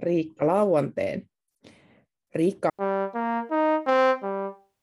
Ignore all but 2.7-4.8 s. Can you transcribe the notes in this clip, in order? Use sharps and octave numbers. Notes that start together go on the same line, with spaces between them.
G3
A#3
D#4
C4
G3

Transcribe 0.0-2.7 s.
Riikka Lauanteen. Riikka